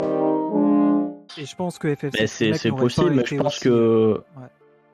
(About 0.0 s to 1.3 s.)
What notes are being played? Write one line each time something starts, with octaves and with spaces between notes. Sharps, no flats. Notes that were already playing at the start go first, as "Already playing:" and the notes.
Already playing: D#3 G3 C4
D#4
F3 G#3 D4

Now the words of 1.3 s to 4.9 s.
Et je pense que FF7 Mais c'est possible, mais je pense aussi- que.